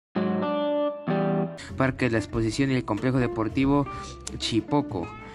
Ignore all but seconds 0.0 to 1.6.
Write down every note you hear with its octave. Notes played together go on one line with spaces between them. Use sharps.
G#2 F#3
D4
E2 G3